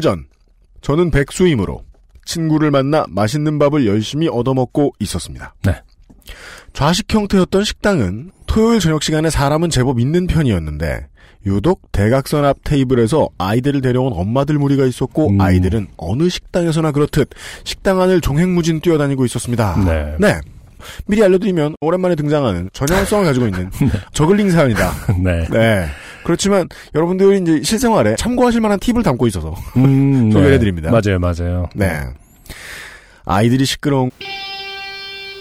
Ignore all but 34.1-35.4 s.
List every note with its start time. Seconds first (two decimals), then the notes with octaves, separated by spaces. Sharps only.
34.21 G4 G5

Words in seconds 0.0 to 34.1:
전, 저는 백수이므로 친구를 만나 맛있는 밥을 열심히 얻어먹고 있었습니다. 네. 좌식 형태였던 식당은 토요일 저녁 시간에 사람은 제법 있는 편이었는데 유독 대각선 앞 테이블에서 아이들을 데려온 엄마들 무리가 있었고 음. 아이들은 어느 식당에서나 그렇듯 식당 안을 종횡무진 뛰어다니고 있었습니다. 네. 미리 알려드리면 오랜만에 등장하는 전형성을 가지고 있는 저글링 사연이다. 네. 네. 그렇지만 여러분들이 이제 실생활에 참고하실 만한 팁을 담고 있어서 음, 소개를 해드립니다. 맞아요, 맞아요. 네. 아이들이 시끄러운